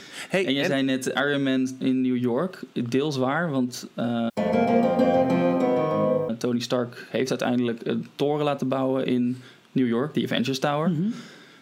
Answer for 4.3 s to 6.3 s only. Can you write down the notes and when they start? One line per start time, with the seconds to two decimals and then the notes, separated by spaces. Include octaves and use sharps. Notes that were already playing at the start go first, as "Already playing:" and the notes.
4.37 F2 A3
4.52 C3 A#3
4.67 F3 A#3
4.83 F2 C4
4.99 F2 C4
5.14 C3
5.30 F3 C4
5.45 F2
5.60 D#3 B3
5.76 D#3
5.91 G#2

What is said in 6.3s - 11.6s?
Tony Stark heeft uiteindelijk een toren laten bouwen in New York, die Avengers Tower, Mhm.